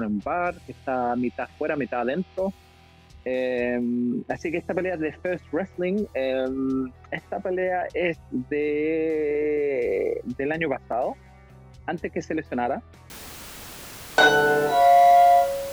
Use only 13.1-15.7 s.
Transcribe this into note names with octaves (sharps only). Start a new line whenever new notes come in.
C2 D3 A4 C5 F#5
C#5 F5 B5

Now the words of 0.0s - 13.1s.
en bar, que está mitad afuera, mitad adentro. Em, así que esta pelea es de First Wrestling. Em, esta pelea es de del año pasado, antes que se lesionara.